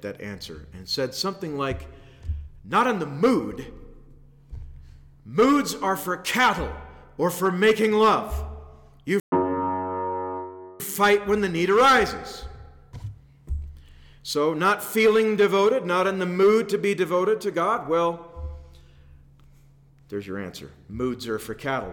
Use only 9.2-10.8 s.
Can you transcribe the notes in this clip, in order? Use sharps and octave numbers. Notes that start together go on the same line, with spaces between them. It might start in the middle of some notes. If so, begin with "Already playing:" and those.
F#2